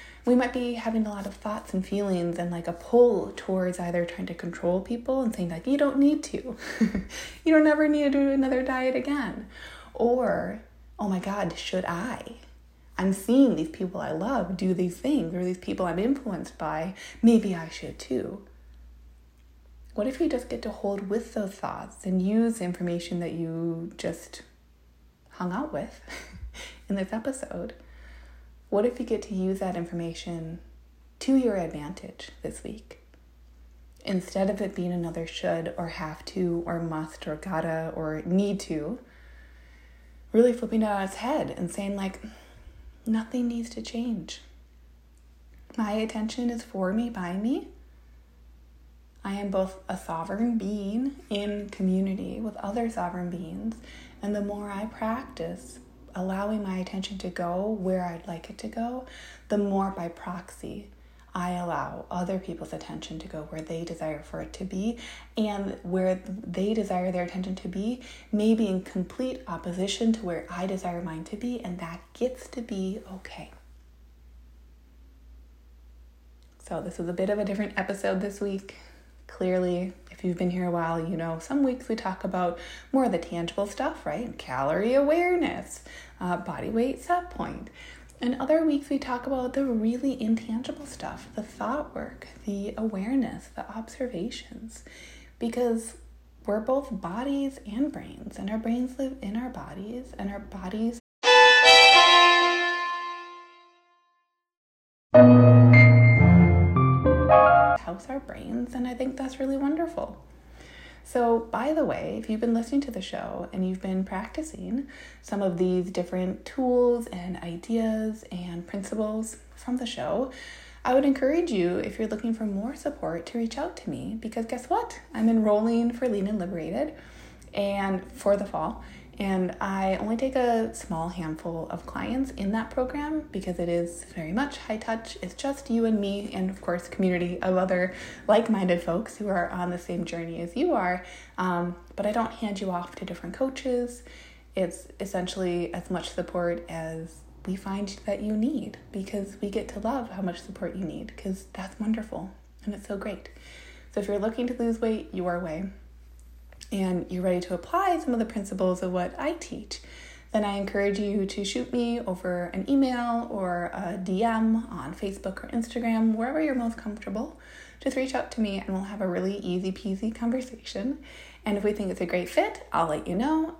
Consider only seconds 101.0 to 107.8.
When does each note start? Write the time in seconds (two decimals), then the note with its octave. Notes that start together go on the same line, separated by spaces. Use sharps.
101.23 B4 A5
101.64 E5 G5
101.94 F4
105.14 A#2 B3 D#5
105.73 C7
106.15 F2 D3 F3
106.76 C3 D6
107.04 D#2 D4 C5
107.29 D#5 F5 G#5 C#6 D#6
107.46 F5 F6